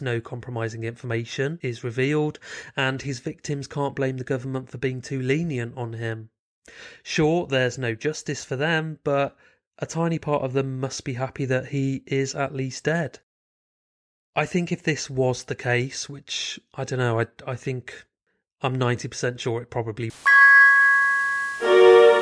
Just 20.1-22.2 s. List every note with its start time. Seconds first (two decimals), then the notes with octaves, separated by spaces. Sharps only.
20.26 C#6 G#6 B6
21.62 F#4 A#4 D5